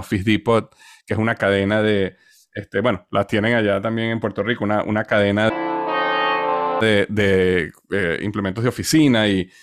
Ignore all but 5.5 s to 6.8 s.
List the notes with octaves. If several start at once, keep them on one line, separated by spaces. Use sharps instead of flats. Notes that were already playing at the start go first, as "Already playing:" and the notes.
Already playing: F2 D3 F3 D4 E4
C#4 D#4
C4 D4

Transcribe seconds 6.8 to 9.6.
de, de eh, implementos de oficina y,